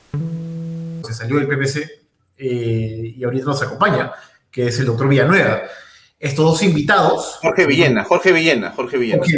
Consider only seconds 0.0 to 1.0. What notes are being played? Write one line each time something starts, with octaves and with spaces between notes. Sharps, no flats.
D3
E3